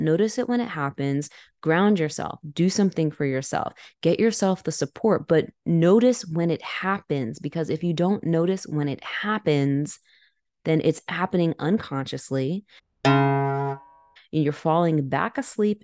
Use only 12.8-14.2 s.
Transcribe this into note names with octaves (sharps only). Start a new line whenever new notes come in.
C#3